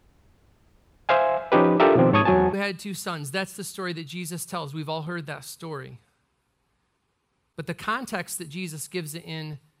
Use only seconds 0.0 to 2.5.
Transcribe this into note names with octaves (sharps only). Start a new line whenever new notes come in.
C5 E5 F5 G#5
F3 C#4 D#4 G4 B4
D4 F4 G4 A4 A#4 E5
B2 D#3 F3 C4
G#2 C#5 A5 C#6 D#6 G#6
E2 F#3 F#4 G#5 A5